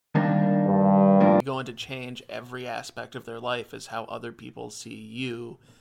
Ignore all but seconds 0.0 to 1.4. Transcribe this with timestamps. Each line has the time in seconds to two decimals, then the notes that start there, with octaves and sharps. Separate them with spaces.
0.15 D#2 D#3 G3 A#3 D4
0.67 G2
1.20 A2 F3 A#3 D4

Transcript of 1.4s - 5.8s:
going to change every aspect of their life is how other people see you